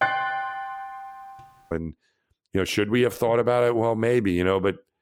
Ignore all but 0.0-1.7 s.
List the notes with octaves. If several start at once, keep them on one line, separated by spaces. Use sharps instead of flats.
G5 C6 F#6 A6 C7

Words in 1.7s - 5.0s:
And you know, should we have thought about it? Well, maybe. You know, but